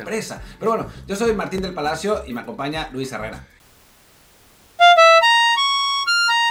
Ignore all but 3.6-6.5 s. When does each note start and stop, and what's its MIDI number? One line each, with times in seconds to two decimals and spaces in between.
4.80 4.92 77
4.97 5.18 76
5.22 5.54 82
5.57 6.03 85
6.07 6.28 89
6.29 6.49 82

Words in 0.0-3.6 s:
sorpresa. Pero bueno, yo soy Martín del Palacio y me acompaña Luis Herrera.